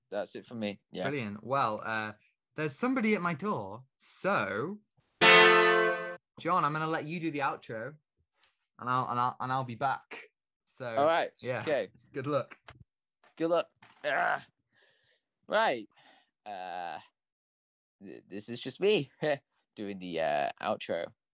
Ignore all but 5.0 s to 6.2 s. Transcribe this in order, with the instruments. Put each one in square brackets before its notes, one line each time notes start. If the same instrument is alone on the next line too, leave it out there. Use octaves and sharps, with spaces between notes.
[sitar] F3 A3 [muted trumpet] B3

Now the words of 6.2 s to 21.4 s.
John, I'm gonna let you do the outro, and I'll and I'll and I'll be back. So, All right. yeah. Okay. Good luck. Good luck. Ah. Right. Uh, th- this is just me doing the uh, outro.